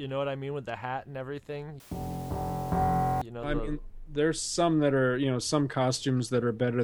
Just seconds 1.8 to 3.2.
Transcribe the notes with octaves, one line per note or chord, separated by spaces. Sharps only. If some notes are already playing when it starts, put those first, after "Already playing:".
F1
F1
F1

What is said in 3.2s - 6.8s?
You know, I mean, there's some that are you know some costumes that are better